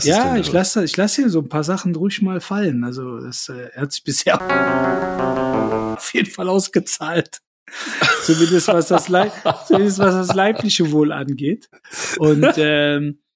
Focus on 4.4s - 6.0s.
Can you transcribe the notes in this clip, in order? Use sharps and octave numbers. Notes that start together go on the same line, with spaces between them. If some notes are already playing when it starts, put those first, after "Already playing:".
Already playing: F#3
C3 C#4
C3
F#3
F#3
C3
C3
A2
A2